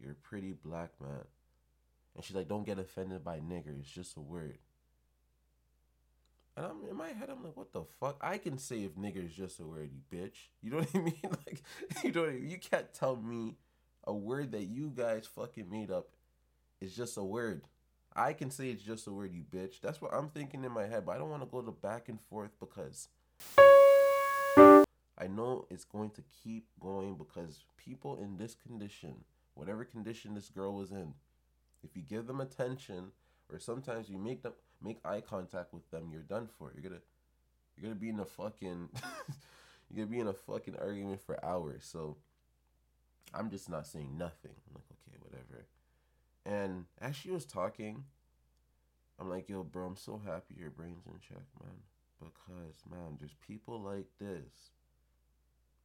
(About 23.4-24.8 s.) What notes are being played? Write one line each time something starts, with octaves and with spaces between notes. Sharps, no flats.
C#5
D4 G4 D5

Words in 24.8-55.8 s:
I know it's going to keep going because people in this condition, whatever condition this girl was in, if you give them attention or sometimes you make them make eye contact with them, you're done for. You're gonna you're gonna be in a fucking you're gonna be in a fucking argument for hours. So I'm just not saying nothing. I'm like, okay, whatever. And as she was talking, I'm like, yo, bro, I'm so happy your brain's in check, man. Because, man, there's people like this